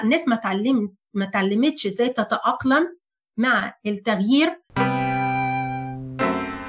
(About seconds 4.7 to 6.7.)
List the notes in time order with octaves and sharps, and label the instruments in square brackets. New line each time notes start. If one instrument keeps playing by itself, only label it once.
[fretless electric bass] C3 [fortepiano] G3 B3 [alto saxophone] G5
[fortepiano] F#2 A3 C4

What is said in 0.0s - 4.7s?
الناس ما تعلمت ما تعلمتش إزاي تتأقلم مع التغيير